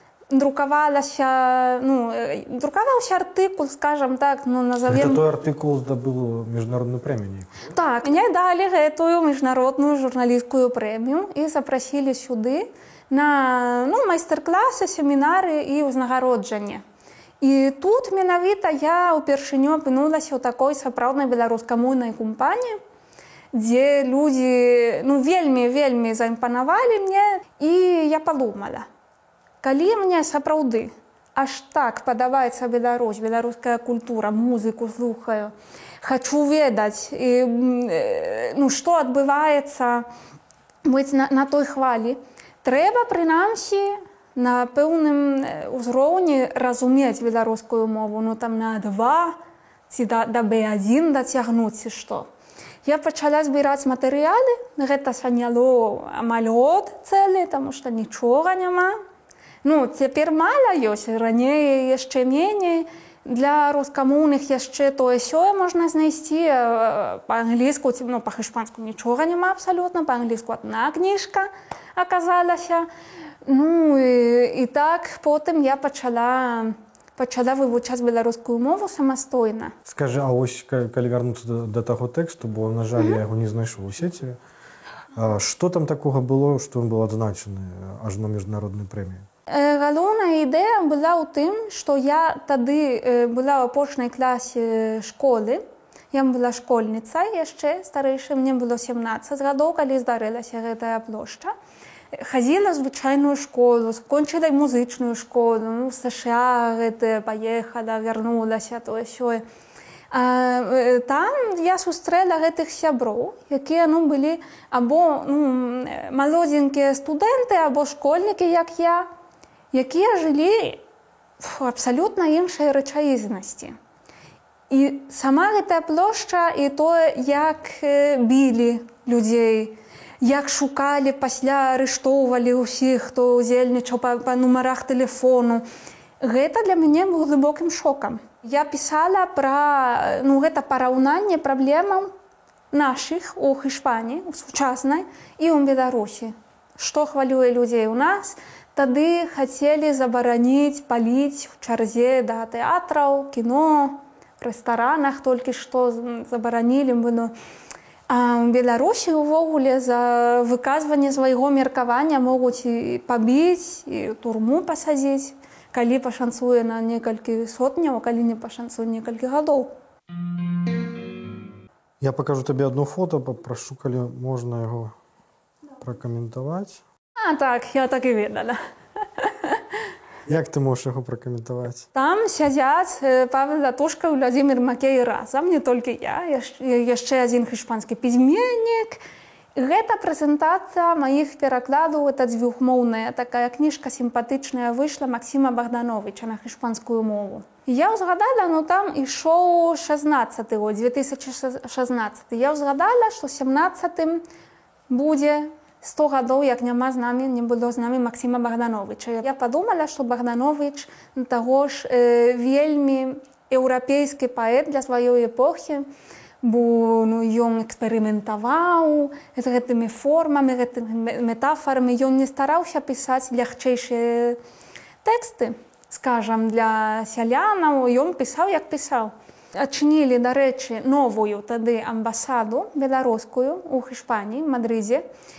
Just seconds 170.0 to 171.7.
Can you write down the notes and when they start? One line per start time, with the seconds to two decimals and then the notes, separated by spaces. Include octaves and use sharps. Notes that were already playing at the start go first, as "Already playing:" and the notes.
170.09 F3
170.38 F3
170.66 G#2 A#3
170.95 F#3
171.24 G#2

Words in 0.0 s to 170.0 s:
друкавалася ну, друкаваўся артыкул скажем так ну назовем той артыкул здабыл міжнародную прэмію так мне далі гэтую міжнародную журналісткую прэмію і запрасілі сюды і на ну, майстар-класы, семінары і ўзнагароджанне. І тут менавіта я ўпершыню апынулася ў такой сапраўднай беларускамоўнай кампаніі, дзе людзі ну, вельмі вельмі заімпанавалі мне і я падумала. Калі мне сапраўды аж так падабаецца Беларусь, беларуская культура, музыку слухаю, хачу ведаць і, ну, што адбываецца быць на, на той хвалі, трэба прынамсі на пэўным узроўні разумець беларускую мову. Ну там на два ці да, да b1 дацягнуць ці што. Я пачала збіраць матэрыялы. Гэта саняло амалёт цэлы таму што нічога няма. Ну цяпер мала ёсць раней яшчэ меней для рускамоўных яшчэ тое сёе можна знайсці па-англійску ці ну па-хішпанску нічога няма абсалютна па-англійску адна кніжка аказалася. Ну і, і так потым я пачала пачала вывучаць беларускую мову самастойна. Скажы, а ось калі вярнуцца да, да таго тэксту, бо на жаль, mm -hmm. я яго не знайшоў у сеціве. Што там такога было, што ён быў адзначаны аж на міжнароднай прэміі? Галоўная ідэя была ў тым, што я тады была ў апошняй класе школы. Я была школьніца яшчэ старэйша мне было 17 гадоў, калі здарылася гэтая плошча хадзіла звычайную школу скончыла музычную школу ну, сша гэта паехала вярнулася тое сёе а, там я сустрэла гэтых сяброў якія ну былі або ну, малодзенькія студэнты або школьнікі як я якія жылі абсалютна іншай рэчаізнасці. І сама гэтая плошча і тое як білі людзей як шукалі пасля арыштоўвалі ўсіх хто ўдзельнічаў па, па нумарах телефону гэта для мяне быў глыбокім шокам. Я пісала пра ну гэта параўнанне праблемаў наших у хішпані у сучаснай і ў беларусі. Што хвалюе людзей у нас тады хацелі забараніць паліць у чарзе да тэатраў кіно рэстаранах толькі што забаранілі бы ну. Беларусі увогуле за выказванне свайго меркавання могуць і пабіць і турму пасадзіць калі пашанцуе на некалькі сотняў калі не пашанцуе некалькі гадоў.